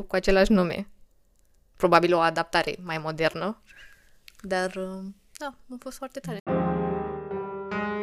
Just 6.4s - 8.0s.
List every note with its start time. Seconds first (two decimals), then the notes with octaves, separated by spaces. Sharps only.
6.47 D#2 D#3 F3 G#3 C4 G4
6.89 G3
7.31 G3
7.71 G#3